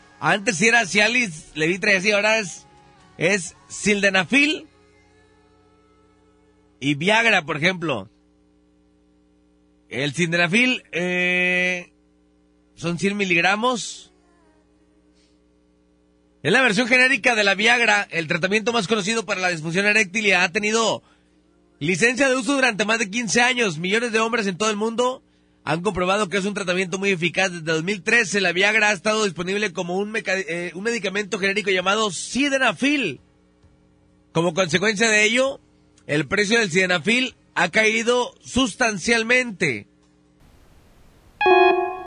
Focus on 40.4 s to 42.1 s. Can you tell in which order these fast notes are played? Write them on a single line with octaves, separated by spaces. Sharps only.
G#5 F#4 F4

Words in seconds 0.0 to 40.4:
Antes era Cialis, Levitra y así, ahora es, es Sildenafil y Viagra, por ejemplo. El Sildenafil eh, son 100 miligramos. Es la versión genérica de la Viagra, el tratamiento más conocido para la disfunción eréctil ha tenido licencia de uso durante más de 15 años. Millones de hombres en todo el mundo han comprobado que es un tratamiento muy eficaz. Desde 2013 la Viagra ha estado disponible como un, eh, un medicamento genérico llamado Sildenafil. Como consecuencia de ello, el precio del Sildenafil ha caído sustancialmente.